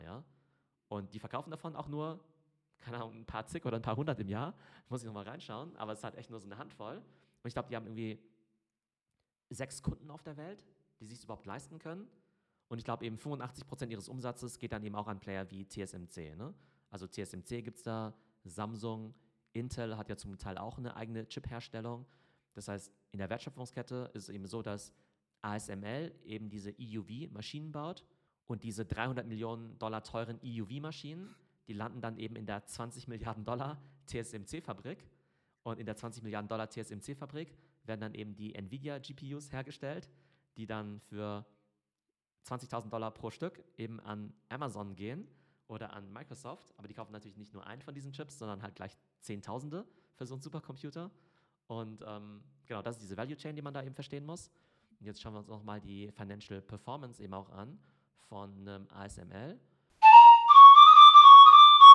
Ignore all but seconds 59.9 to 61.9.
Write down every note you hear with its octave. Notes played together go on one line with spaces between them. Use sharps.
A5
A#5
D6
C#6
D6
D#6
D6
D6
C#6
D#6
D6
C#6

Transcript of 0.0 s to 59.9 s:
Ja? Und die verkaufen davon auch nur, keine Ahnung, ein paar zig oder ein paar hundert im Jahr. Muss ich nochmal reinschauen. Aber es halt echt nur so eine Handvoll. Und ich glaube, die haben irgendwie sechs Kunden auf der Welt, die sich überhaupt leisten können. Und ich glaube eben 85 Prozent ihres Umsatzes geht dann eben auch an Player wie TSMC. Ne? Also TSMC gibt es da, Samsung, Intel hat ja zum Teil auch eine eigene Chip-Herstellung. Das heißt, in der Wertschöpfungskette ist es eben so, dass ASML eben diese EUV-Maschinen baut und diese 300 Millionen Dollar teuren EUV-Maschinen, die landen dann eben in der 20 Milliarden Dollar TSMC-Fabrik. Und in der 20 Milliarden Dollar TSMC-Fabrik werden dann eben die NVIDIA-GPUs hergestellt, die dann für 20.000 Dollar pro Stück eben an Amazon gehen oder an Microsoft, aber die kaufen natürlich nicht nur einen von diesen Chips, sondern halt gleich Zehntausende für so einen Supercomputer. Und ähm, genau, das ist diese Value Chain, die man da eben verstehen muss. Und jetzt schauen wir uns nochmal die Financial Performance eben auch an von ähm, ASML.